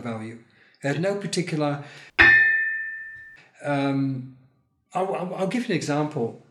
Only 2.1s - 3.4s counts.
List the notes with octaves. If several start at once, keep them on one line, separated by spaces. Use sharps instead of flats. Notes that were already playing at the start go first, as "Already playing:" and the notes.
A6 A#6 C7 D7 D#7